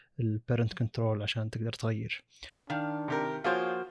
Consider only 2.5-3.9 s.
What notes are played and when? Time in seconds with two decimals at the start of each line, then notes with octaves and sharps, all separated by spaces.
2.70 D#3 D4 F5
3.08 C3 G4 A#4
3.44 F3 A#3 F4 F#4 G#4 C5 C#5